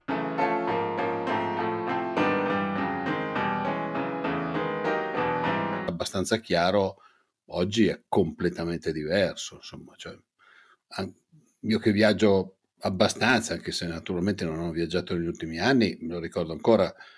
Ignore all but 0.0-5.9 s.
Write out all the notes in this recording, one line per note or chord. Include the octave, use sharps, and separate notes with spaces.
F#2 C#3 E3 A3
F3 A3 C#4 F4 A4
G#2 F3 A#3
G#2 F3 A#3 C#4
G#2 F3 A3 C4
A2 F3 A3
C3 F3 A3 C4 E4
G#2 D#3 G3 B3 D4
G2 E3 G3
F2 C#3 F#3
D#3 G#3 C4
E2 B2 G3
E3 G#3 C#4
F#2 C#3 E3
E2 C#3 E3 A3
D#3 G#3 B3
F#3 A#3 D#4 G4 A#4
E2 B2 F#3 B3 D4
G#2 E3 G3 C4 E4
F#3